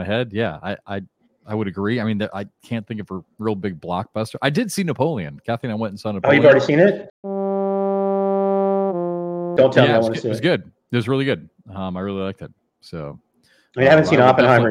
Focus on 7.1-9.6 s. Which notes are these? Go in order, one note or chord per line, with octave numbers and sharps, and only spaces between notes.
G3
F3